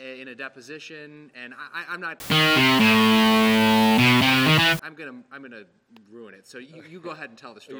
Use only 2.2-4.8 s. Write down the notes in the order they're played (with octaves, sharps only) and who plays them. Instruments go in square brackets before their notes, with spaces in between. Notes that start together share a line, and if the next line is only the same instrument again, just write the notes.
[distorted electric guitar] D#3
C3
A2
B2
C3
D#3
E3